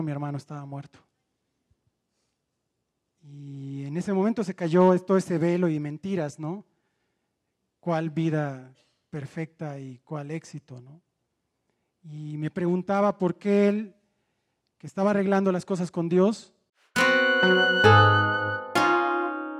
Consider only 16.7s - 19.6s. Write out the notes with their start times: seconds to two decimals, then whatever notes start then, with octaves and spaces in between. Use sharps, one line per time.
16.96 B3 C4 F#4 F#6
17.43 F#3
17.84 G#2 G#4 A4 D#5
18.75 C#4 D#4 F4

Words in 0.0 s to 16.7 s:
mi hermano estaba muerto. Y en ese momento se cayó todo ese velo y mentiras, ¿no? ¿Cuál vida perfecta y cuál éxito, ¿no? Y me preguntaba por qué él, que estaba arreglando las cosas con Dios,